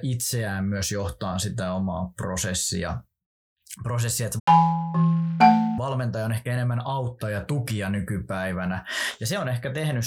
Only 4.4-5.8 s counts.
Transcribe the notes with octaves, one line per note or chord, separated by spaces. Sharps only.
E3 G#5 B5
E3
A3 F#5 A5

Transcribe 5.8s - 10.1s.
valmentaja on ehkä enemmän auttaja, tukija nykypäivänä. Ja se on ehkä tehnyt